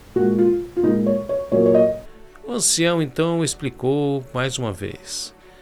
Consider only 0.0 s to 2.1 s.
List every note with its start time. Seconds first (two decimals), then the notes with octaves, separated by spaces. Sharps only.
0.16 A#2 F#4
0.20 G#3
0.39 F4
0.77 F4
0.83 A#2 G#3 D#4
1.06 C#5
1.29 C#5
1.52 A#2 F#3 A#3 C#5
1.66 C#5
1.74 D#5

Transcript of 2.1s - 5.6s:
O ancião então explicou mais uma vez: